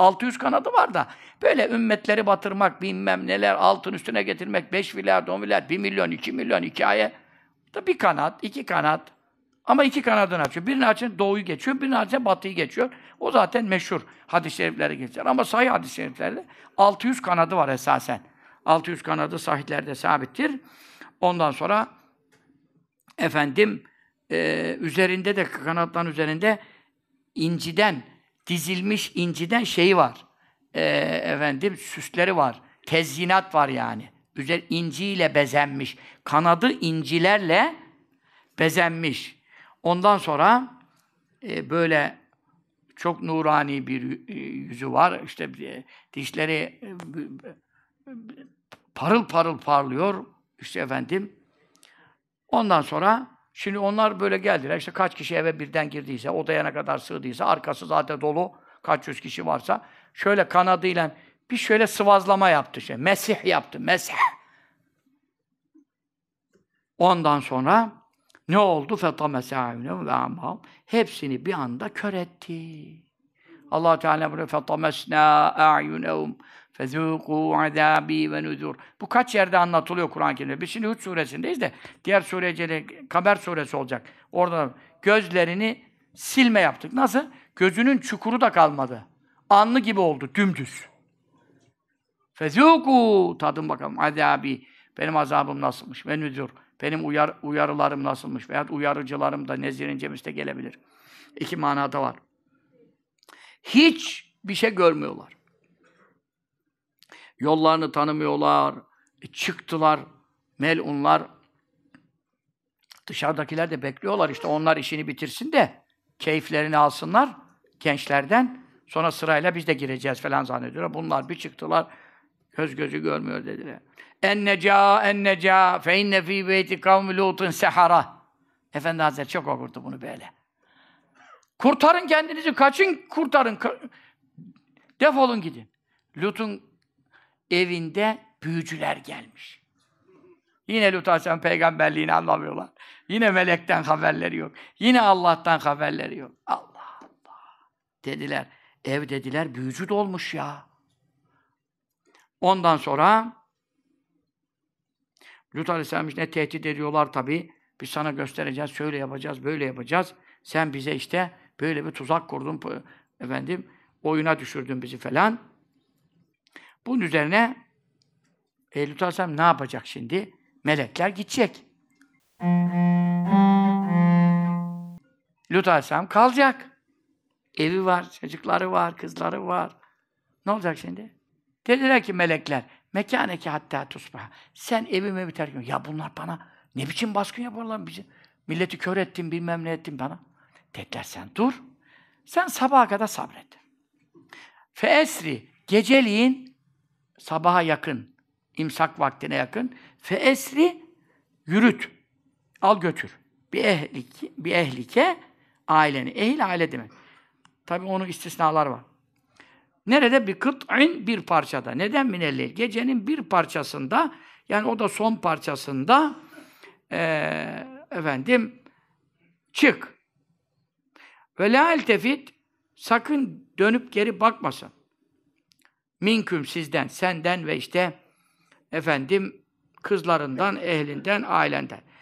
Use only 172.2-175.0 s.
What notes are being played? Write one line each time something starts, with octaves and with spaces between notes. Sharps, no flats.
F3
F3
G3
F3